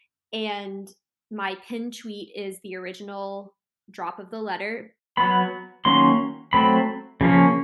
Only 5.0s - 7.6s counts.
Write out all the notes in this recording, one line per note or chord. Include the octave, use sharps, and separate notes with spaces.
F#3 B3 B5
D#3 F#3 A#3 C#4 C6
F#3 A3 C4 B5
C#3 F3 A#3 C#4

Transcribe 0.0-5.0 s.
and my pin tweet is the original drop of the letter.